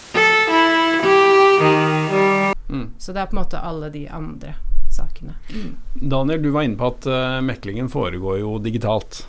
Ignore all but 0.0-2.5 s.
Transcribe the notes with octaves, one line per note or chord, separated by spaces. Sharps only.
A4
E4
G4
D#3
G3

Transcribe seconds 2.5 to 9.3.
Mm. Så det er på en måte alle de andre sakene. Mm. Daniel, du var inne på at uh, meklingen foregår jo digitalt.